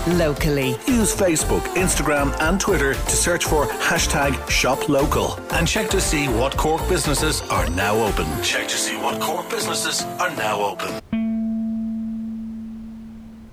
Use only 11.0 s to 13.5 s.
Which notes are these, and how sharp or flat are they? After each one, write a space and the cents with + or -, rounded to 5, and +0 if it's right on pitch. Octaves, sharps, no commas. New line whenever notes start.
A3 +25